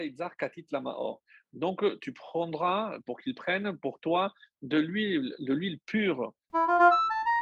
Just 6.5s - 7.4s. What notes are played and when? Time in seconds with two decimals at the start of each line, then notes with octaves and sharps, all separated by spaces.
6.54 E4
6.68 F4
6.79 F4
6.91 E6
7.10 A5
7.26 A#5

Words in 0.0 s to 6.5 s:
donc tu prendras pour qu'ils prennent pour toi de l'huile, de l'huile pure